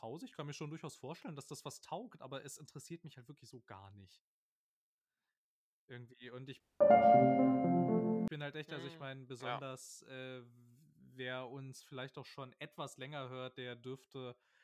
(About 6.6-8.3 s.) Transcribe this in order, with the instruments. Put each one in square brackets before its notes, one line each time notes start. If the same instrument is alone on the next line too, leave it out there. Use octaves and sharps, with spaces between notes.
[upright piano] D5
[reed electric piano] A3 [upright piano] F5
[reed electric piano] C3
C4
F3
A3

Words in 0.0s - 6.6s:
Hause, ich kann mir schon durchaus vorstellen, dass das was taugt, aber es interessiert mich halt wirklich so gar nicht. Irgendwie. Und ich